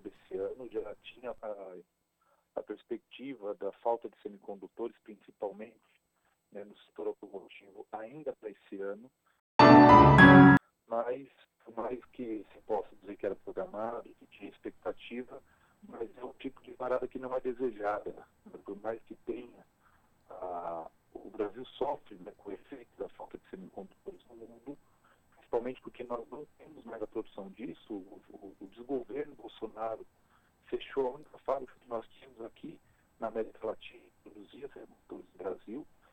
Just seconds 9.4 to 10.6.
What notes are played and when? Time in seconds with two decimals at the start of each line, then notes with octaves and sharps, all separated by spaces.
9.59 B2 A3 D4 A5
9.89 C#2 B5
10.18 C#3 F#3 C#4 G#6